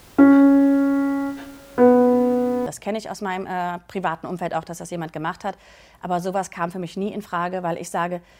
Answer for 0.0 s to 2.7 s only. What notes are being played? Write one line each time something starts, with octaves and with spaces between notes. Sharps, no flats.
C#4
B3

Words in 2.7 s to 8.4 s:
Das kenne ich aus meinem äh, privaten Umfeld auch, dass das jemand gemacht hat. Aber sowas kam für mich nie in Frage, weil ich sage,